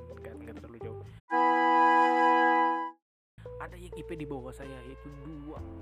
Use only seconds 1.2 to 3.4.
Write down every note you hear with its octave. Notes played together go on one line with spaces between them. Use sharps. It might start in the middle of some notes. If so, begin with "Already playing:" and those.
B3 E4 G#5 B5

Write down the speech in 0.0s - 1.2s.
nggak nggak terlalu jauh.